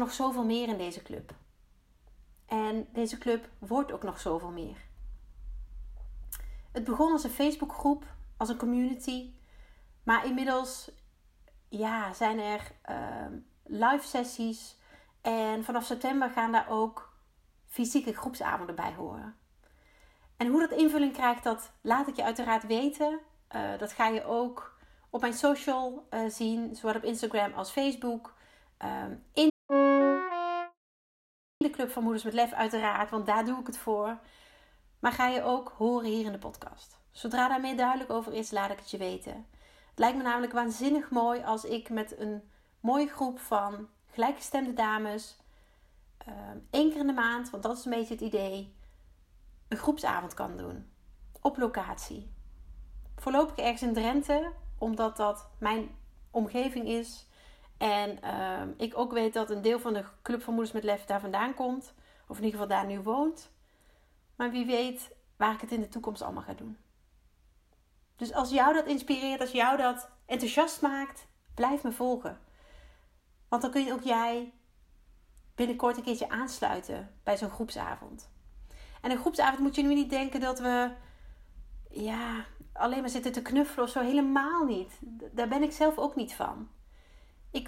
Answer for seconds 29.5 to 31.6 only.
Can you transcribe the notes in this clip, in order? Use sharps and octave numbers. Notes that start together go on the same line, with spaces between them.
C#4 C#5
F#4
F4